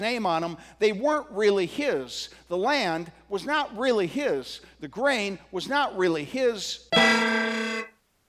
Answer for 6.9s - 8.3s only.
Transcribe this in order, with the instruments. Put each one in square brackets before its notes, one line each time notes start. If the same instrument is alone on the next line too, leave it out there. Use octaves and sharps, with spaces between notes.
[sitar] A3 E5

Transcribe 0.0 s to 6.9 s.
name on them, they weren't really his. The land was not really his. The grain was not really his.